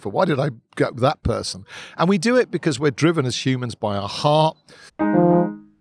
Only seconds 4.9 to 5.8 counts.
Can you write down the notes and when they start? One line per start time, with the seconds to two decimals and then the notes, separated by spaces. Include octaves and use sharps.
4.99 G#3 D#4
5.14 D#3 F3
5.29 G#3 D#4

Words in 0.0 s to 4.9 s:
for? Why did I go with that person? And we do it because we're driven as humans by our heart,